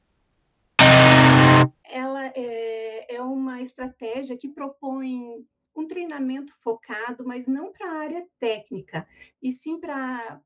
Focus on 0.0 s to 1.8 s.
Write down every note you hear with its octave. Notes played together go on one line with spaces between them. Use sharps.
C3 D#4